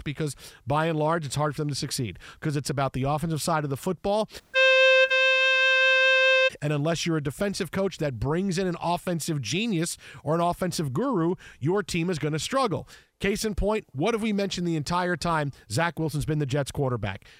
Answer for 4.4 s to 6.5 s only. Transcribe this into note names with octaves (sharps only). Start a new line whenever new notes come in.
C5
C5